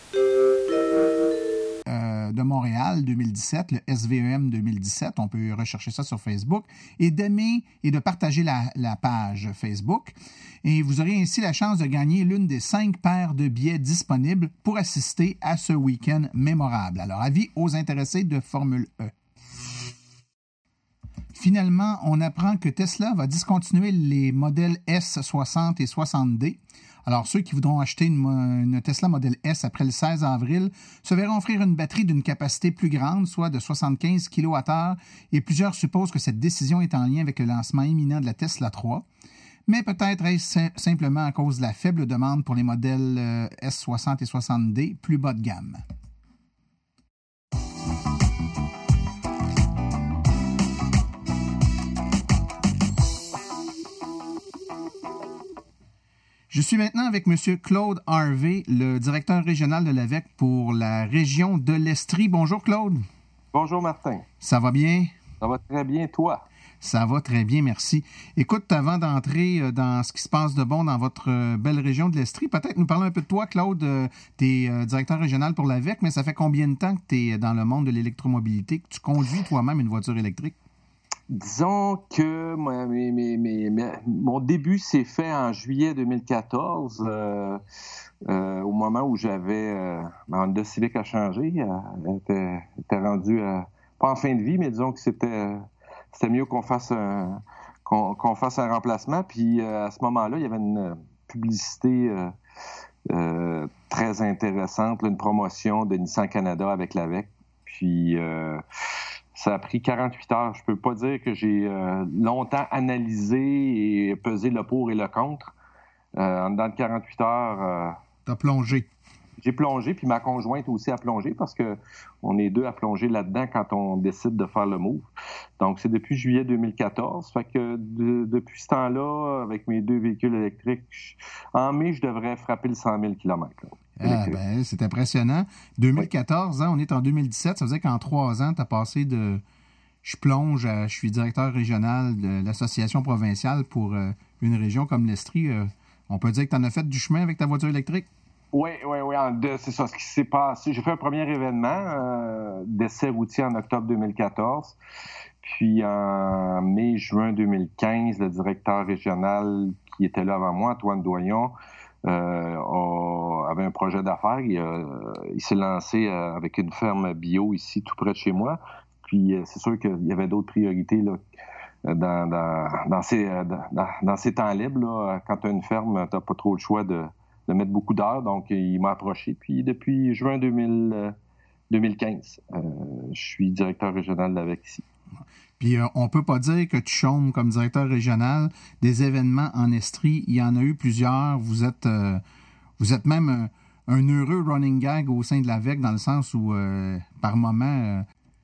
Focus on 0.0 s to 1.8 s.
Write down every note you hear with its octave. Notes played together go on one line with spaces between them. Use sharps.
G4 C5
E4 A#4 D#5
A4